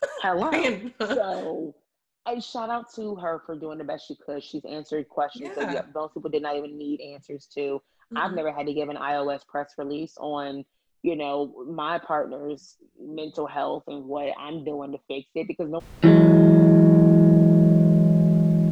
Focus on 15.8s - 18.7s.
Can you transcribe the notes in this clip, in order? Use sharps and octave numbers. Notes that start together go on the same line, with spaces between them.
E3 F#3 G#3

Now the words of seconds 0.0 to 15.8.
Hello. so, I shout out to her for doing the best she could. She's answered questions yeah. that most people did not even need answers to. Mm-hmm. I've never had to give an iOS press release on you know, my partner's mental health and what I'm doing to fix it because no